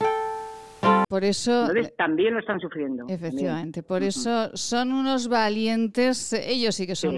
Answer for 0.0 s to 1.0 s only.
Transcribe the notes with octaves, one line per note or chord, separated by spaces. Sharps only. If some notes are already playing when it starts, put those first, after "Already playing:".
A4 G5
G3 C4 F4 A4